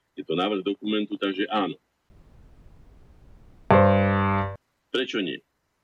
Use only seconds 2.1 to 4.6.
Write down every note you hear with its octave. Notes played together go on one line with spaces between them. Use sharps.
G2 C5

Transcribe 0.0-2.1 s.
Je to návrh dokumentu, takže áno.